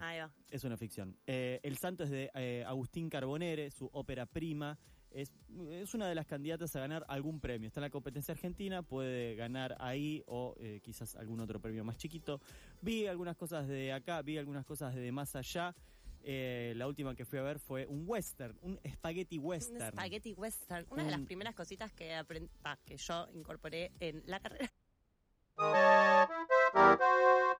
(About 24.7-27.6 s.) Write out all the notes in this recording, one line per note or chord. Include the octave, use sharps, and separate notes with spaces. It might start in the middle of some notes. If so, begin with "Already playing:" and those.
D#3 G#3 D#6
G3 C#5 D#5 A5
E4
C5 E5
E2 G3 E4 G4 A#4
F#4 C5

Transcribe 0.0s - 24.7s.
Ahí va. Es una ficción. Eh, el Santo es de eh, Agustín Carbonere, su ópera prima. Es, es una de las candidatas a ganar algún premio. Está en la competencia argentina, puede ganar ahí o eh, quizás algún otro premio más chiquito. Vi algunas cosas de acá, vi algunas cosas de más allá. Eh, la última que fui a ver fue un western, un spaghetti Un western. spaghetti western. Una de las Un- primeras cositas que aprend- ah, que yo incorporé en la carrera